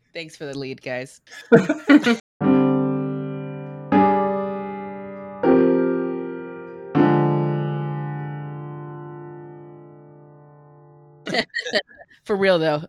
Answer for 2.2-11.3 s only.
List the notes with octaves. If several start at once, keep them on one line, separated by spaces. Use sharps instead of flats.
D3 G3 C4
G3 D4 G#4
F3 C4 G4 A#4
D3 F3 G#3